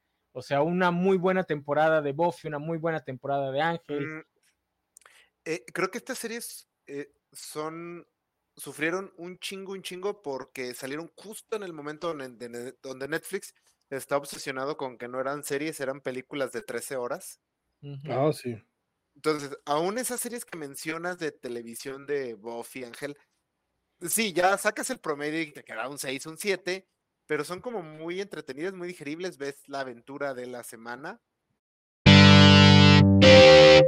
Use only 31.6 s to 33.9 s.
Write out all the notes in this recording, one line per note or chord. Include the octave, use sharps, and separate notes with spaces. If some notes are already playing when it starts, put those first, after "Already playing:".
G2 D3
D#3 G4 C5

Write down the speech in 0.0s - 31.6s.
O sea, una muy buena temporada de Buffy, una muy buena temporada de Ángel. Mm, eh, creo que estas series eh, son sufrieron un chingo, un chingo porque salieron justo en el momento donde, donde Netflix está obsesionado con que no eran series, eran películas de 13 horas. Ah, sí. Entonces, aún esas series que mencionas de televisión de Buffy, Ángel, sí, ya sacas el promedio y te queda un 6, un 7, pero son como muy entretenidas, muy digeribles, ves la aventura de la semana.